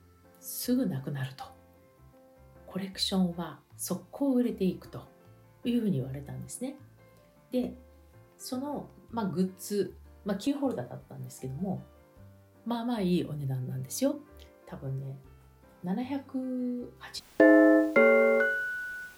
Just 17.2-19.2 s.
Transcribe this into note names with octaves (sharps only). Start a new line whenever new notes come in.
D#4 G#4 C5 E5 A6
A#3 G4 A4 C#5 F6 C7
F#6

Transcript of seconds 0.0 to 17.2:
すぐなくなると。コレクションは速攻売れていくというふうに言われたんですね。で、その、まあ、グッズ、まあ、キーホルダーだったんですけども、まあまあいいお値段なんですよ。多分ね、780